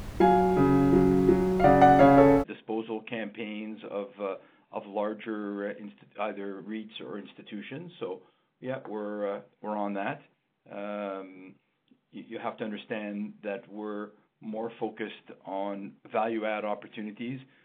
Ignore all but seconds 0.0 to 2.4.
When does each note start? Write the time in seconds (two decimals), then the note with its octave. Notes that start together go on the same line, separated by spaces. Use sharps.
0.20 F#3 F5 G#5
0.57 C#3
0.93 F#3
1.28 F#3
1.60 F5
1.64 C#3 D5 F#5
1.81 D5 F#5
1.99 C#3 C#5 F5
2.17 A4 C#5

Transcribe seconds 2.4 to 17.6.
disposal campaigns of of larger either REITs or institutions. So yeah, we're we're on that. Um, you have to understand that we're more focused on value add opportunities.